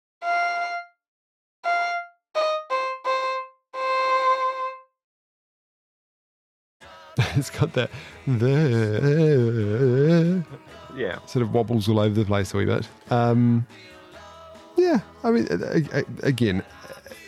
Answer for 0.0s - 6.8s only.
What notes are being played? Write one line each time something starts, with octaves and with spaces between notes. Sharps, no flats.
F5
F5
D#5
C5
C5
C5